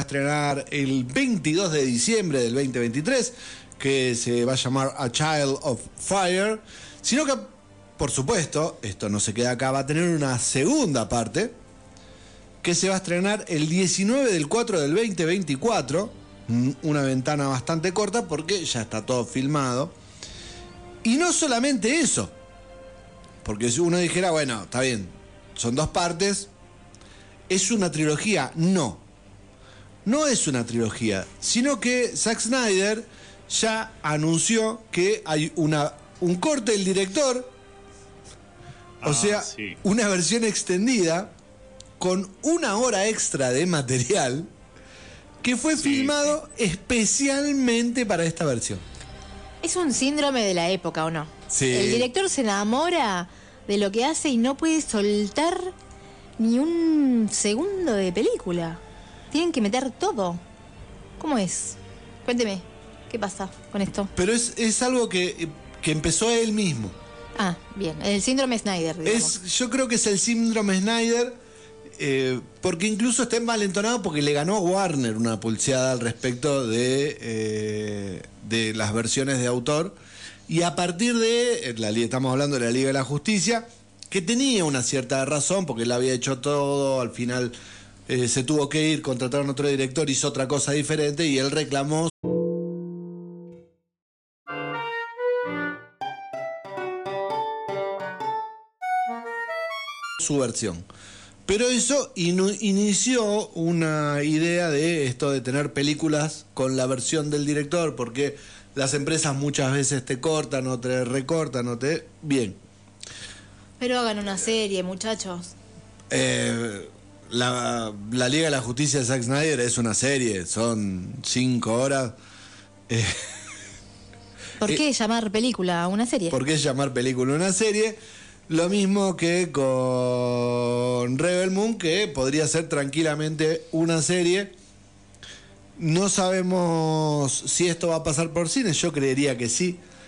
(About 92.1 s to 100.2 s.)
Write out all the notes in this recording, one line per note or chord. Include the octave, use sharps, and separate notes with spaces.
F3 D#4 A4 B4
E2 D3 D4 C5 F5 D6
A#4
B4
D#2 A#2 F3 D4
G5
E5
G3
F#4
G3
A4
G3
F#3
A4
F#5
A#3
A#4
E5
C#6
D6
F6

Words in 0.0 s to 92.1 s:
a estrenar el 22 de diciembre del 2023, que se va a llamar A Child of Fire, sino que, por supuesto, esto no se queda acá, va a tener una segunda parte que se va a estrenar el 19 del 4 del 2024, mm, una ventana bastante corta porque ya está todo filmado. Y no solamente eso, porque si uno dijera, bueno, está bien, son dos partes, ¿es una trilogía? No, no es una trilogía, sino que Zack Snyder ya anunció que hay una, un corte del director, o Ah, sea, sí. una versión extendida con una hora extra de material que fue Sí, filmado especialmente para esta versión. Es un síndrome de la época, ¿o no? Sí. El director se enamora de lo que hace y no puede soltar ni un segundo de película. Tienen que meter todo. ¿Cómo es? Cuénteme, ¿qué pasa con esto? Pero es, es algo que, que empezó él mismo. Ah, bien, el síndrome Snyder. Es, yo creo que es el síndrome Snyder, eh, porque incluso está envalentonado porque le ganó a Warner una pulseada al respecto de, eh, de las versiones de autor. Y a partir de, eh, la, estamos hablando de la Liga de la Justicia, que tenía una cierta razón, porque él había hecho todo, al final eh, se tuvo que ir, contrataron otro director, hizo otra cosa diferente y él reclamó